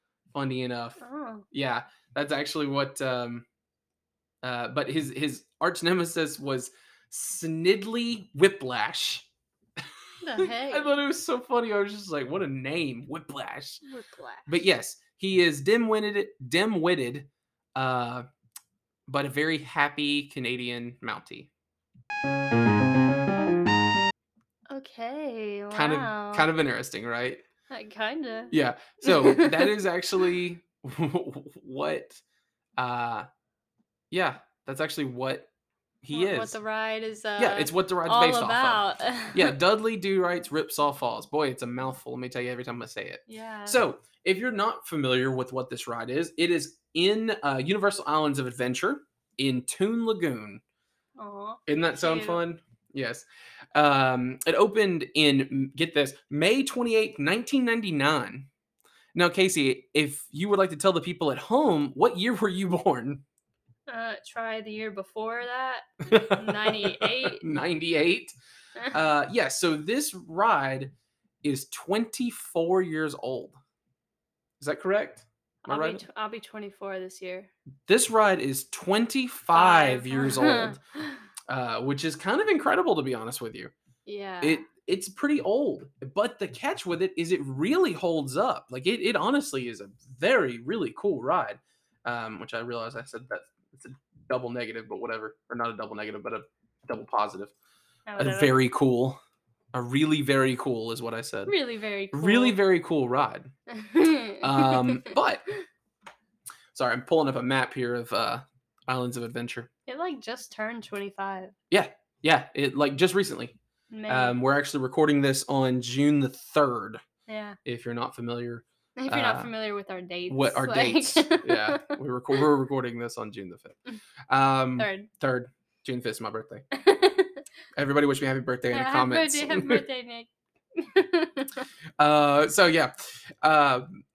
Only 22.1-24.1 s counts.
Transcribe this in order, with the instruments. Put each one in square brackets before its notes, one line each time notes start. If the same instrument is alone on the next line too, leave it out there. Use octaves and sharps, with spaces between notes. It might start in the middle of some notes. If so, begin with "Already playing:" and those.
Already playing: [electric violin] G#5
[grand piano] C#3 C#4
A#2 A#3
G#2 G#3
C3 C4
C3 C4
C#3 C#4
G3 G4
D#4
F3 F4
[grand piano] G#2 G#3 [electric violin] A#5
[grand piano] G3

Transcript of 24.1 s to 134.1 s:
Okay. Wow. Kind of, kind of interesting, right? kind of. Yeah. So that is actually what, uh, yeah, that's actually what he what, is. What the ride is. Uh, yeah, it's what the ride's all based off of. Yeah, Dudley Do Right's Ripsaw Falls. Boy, it's a mouthful. Let me tell you every time I say it. yeah. So, if you're not familiar with what this ride is, it is in uh, Universal Islands of Adventure. in Toon Lagoon. Aw. Isn't that sound Cute. fun? Yes. Um, it opened in get this May 28, 1999. Now, Casey, if you would like to tell the people at home, what year were you born? Uh, try the year before that. 98. 98. Uh, yeah, so this ride is 24 years old. Is that correct? I'll, be tw- I'll be 24 this year. This ride is 25 years old, uh, which is kind of incredible to be honest with you. yeah. It it's pretty old, but the catch with it is it really holds up. Like it, it honestly is a very really cool ride. Um, which I realize I said that it's a double negative, but whatever, or not a double negative, but a double positive. Oh, A very cool, a really very cool is what I said. really very cool. Really very cool ride. Um, but sorry, I'm pulling up a map here of uh, Islands of Adventure. it like just turned 25. Yeah, Yeah, it like just recently. Um, we're actually recording this on June the third. yeah. If you're not familiar, If you're not uh, familiar with our dates. what our like- dates? yeah, we record, we're recording this on June the fifth. Um, Third. third, June fifth is my birthday. Everybody wish me happy birthday in the happy comments. birthday, happy birthday, Nick. uh, so yeah, uh,